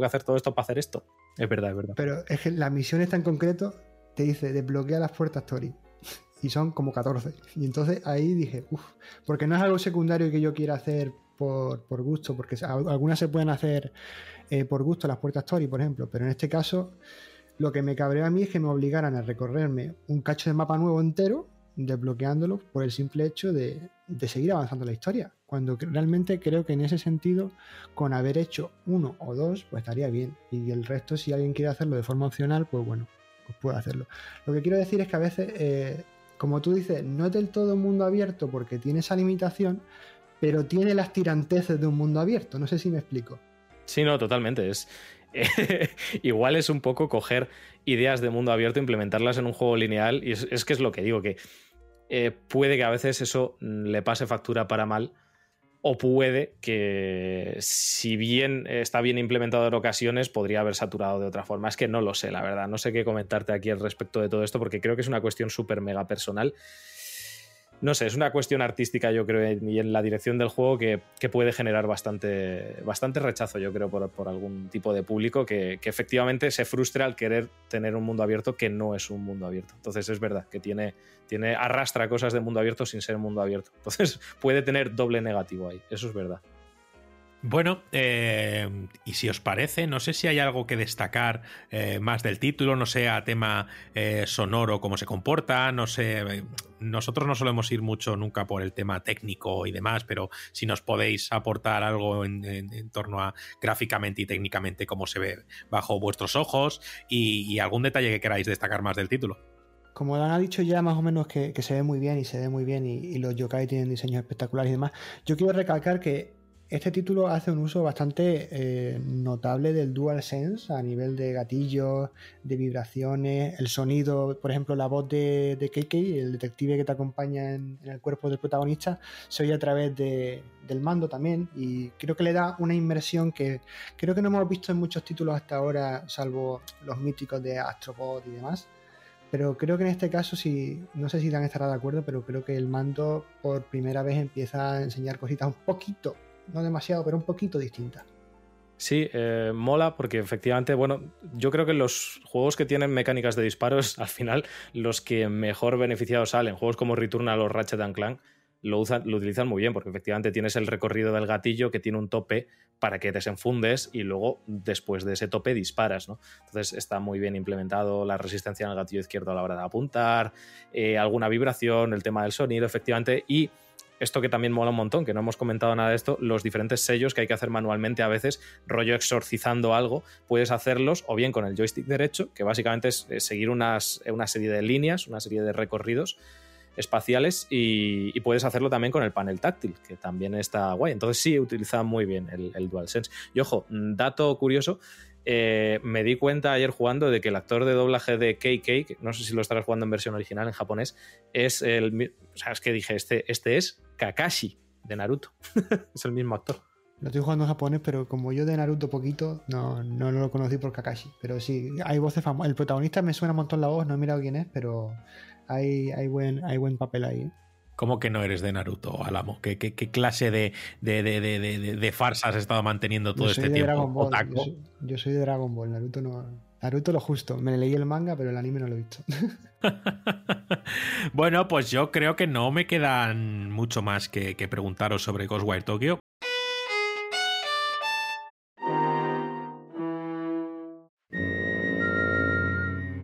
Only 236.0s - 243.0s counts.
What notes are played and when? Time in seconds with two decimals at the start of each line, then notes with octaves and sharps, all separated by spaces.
236.22 B4
236.68 G#4
237.12 F#5
237.44 D5
237.83 A5
238.61 D#3 B3 C4 F4 G4 A#5
239.72 E3 E4
241.13 A1 F#2 C3 A#6
241.80 F6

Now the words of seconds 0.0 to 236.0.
que hacer todo esto para hacer esto. Es verdad, es verdad. Pero es que la misión está en concreto te dice desbloquea las puertas Tori. Y son como 14. Y entonces ahí dije, uff, porque no es algo secundario que yo quiera hacer por, por gusto, porque algunas se pueden hacer eh, por gusto, las puertas story, por ejemplo, pero en este caso lo que me cabreó a mí es que me obligaran a recorrerme un cacho de mapa nuevo entero, desbloqueándolo por el simple hecho de, de seguir avanzando la historia. Cuando realmente creo que en ese sentido, con haber hecho uno o dos, pues estaría bien. Y el resto, si alguien quiere hacerlo de forma opcional, pues bueno, pues puede hacerlo. Lo que quiero decir es que a veces, eh, como tú dices, no es del todo mundo abierto porque tiene esa limitación, pero tiene las tiranteces de un mundo abierto. No sé si me explico. Sí, no, totalmente. Es, igual es un poco coger ideas de mundo abierto, implementarlas en un juego lineal. Y es, que es lo que digo, que eh, puede que a veces eso le pase factura para mal. O puede que, si bien está bien implementado en ocasiones, podría haber saturado de otra forma. Es que no lo sé, la verdad. No sé qué comentarte aquí al respecto de todo esto, porque creo que es una cuestión súper mega personal. No sé, es una cuestión artística, yo creo, y en la dirección del juego que, que puede generar bastante, bastante rechazo, yo creo, por, por algún tipo de público que, que, efectivamente se frustra al querer tener un mundo abierto que no es un mundo abierto. Entonces es verdad que tiene, tiene arrastra cosas de mundo abierto sin ser mundo abierto. Entonces puede tener doble negativo ahí, eso es verdad. Bueno, eh, y si os parece, no sé si hay algo que destacar eh, más del título, no sé a tema eh, sonoro, cómo se comporta, no sé, nosotros no solemos ir mucho nunca por el tema técnico y demás, pero si nos podéis aportar algo en, torno a gráficamente y técnicamente cómo se ve bajo vuestros ojos y, algún detalle que queráis destacar más del título. Como Dan ha dicho ya más o menos que, que, se ve muy bien y se ve muy bien y, y los yokai tienen diseños espectaculares y demás, yo quiero recalcar que este título hace un uso bastante eh, notable del DualSense a nivel de gatillos, de vibraciones, el sonido, por ejemplo, la voz de, de KK, el detective que te acompaña en, el cuerpo del protagonista, se oye a través de, del mando también y creo que le da una inmersión que creo que no hemos visto en muchos títulos hasta ahora, salvo los míticos de Astrobot y demás. Pero creo que en este caso, sí, no sé si Dan estará de acuerdo, pero creo que el mando por primera vez empieza a enseñar cositas un poquito no demasiado, pero un poquito distinta. Sí, eh, mola porque efectivamente, bueno, yo creo que los juegos que tienen mecánicas de disparos, al final, los que mejor beneficiados salen, juegos como Returnal o Ratchet and Clank, lo, usan, lo utilizan muy bien porque efectivamente tienes el recorrido del gatillo que tiene un tope para que desenfundes y luego después de ese tope disparas, ¿no? Entonces está muy bien implementado la resistencia en el gatillo izquierdo a la hora de apuntar, eh, alguna vibración, el tema del sonido, efectivamente, y esto que también mola un montón, que no hemos comentado nada de esto, los diferentes sellos que hay que hacer manualmente a veces, rollo exorcizando algo, puedes hacerlos o bien con el joystick derecho, que básicamente es seguir unas, una serie de líneas, una serie de recorridos espaciales y, puedes hacerlo también con el panel táctil, que también está guay. Entonces sí, utiliza muy bien el, el DualSense. Y ojo, dato curioso, eh, me di cuenta ayer jugando de que el actor de doblaje de KK, no sé si lo estarás jugando en versión original en japonés, es el... O sea, es que dije, este, este es Kakashi de Naruto. es el mismo actor. Lo estoy jugando en japonés, pero como yo de Naruto poquito, no, no, lo conocí por Kakashi. Pero sí, hay voces famosas. El protagonista me suena un montón la voz, no he mirado quién es, pero hay, hay, buen, hay buen papel ahí. ¿Cómo que no eres de Naruto, Alamo? ¿Qué, qué, qué clase de, de, de, de, de farsas has estado manteniendo todo yo soy este de tiempo? Ball, yo, soy, yo soy de Dragon Ball, Naruto no. Naruto lo justo. Me leí el manga, pero el anime no lo he visto. bueno, pues yo creo que no me quedan mucho más que, preguntaros sobre Ghostwire Tokyo.